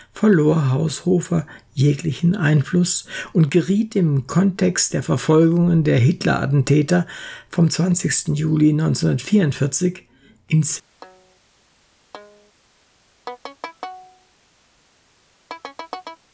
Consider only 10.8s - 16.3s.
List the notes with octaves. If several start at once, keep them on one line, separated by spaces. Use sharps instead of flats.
F#3
G#3
B3
C#4
E4
F#4
E4
C#4
E4
F#4
E4